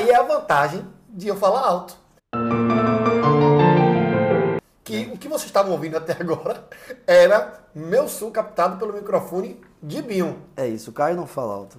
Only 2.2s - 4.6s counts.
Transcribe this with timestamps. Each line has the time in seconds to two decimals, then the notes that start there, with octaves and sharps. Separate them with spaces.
2.33 A#2 E6
2.51 A#2 D6
2.70 A3 D6
2.78 E6
2.87 A3 D6
3.05 A#3 D6
3.23 D3 C6
3.41 D3 A#5
3.59 F3 A5
3.77 A#3 G5
3.95 A2 F5
4.13 A2 C5
4.31 E3 G4